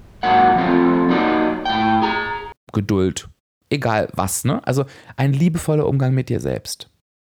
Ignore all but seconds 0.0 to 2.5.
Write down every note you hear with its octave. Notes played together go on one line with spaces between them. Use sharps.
G#2 F#3 A#3 F#5
F3 G3 A3 C4 F4 A4
F#3 A#3 D#4 C5 D5 D#5
A2 G5
G#4 A#5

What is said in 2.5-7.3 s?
Geduld, egal was. Ne? Also ein liebevoller Umgang mit dir selbst.